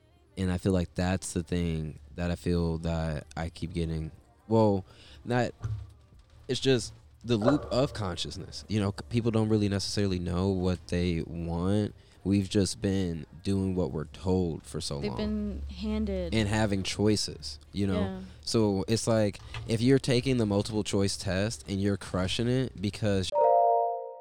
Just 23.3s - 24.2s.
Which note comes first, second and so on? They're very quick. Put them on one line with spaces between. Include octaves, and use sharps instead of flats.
D5 A#5 C5 A#4 F5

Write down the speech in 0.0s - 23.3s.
And I feel like that's the thing that I feel that I keep getting well not it's just the loop of consciousness. You know, people don't really necessarily know what they want. We've just been doing what we're told for so They've long. been handed. and having choices, you know. Yeah. So it's like if you're taking the multiple choice test and you're crushing it because